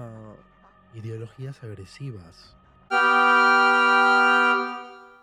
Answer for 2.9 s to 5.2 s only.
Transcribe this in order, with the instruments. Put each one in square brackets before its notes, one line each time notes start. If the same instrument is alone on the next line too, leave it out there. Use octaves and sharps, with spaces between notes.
[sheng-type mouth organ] B3 G4 G5 F6